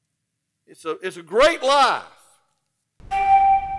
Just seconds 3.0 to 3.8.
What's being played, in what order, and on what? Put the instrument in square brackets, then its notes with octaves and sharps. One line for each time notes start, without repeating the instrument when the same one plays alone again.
[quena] G5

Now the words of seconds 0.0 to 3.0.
It's a, it's a great life.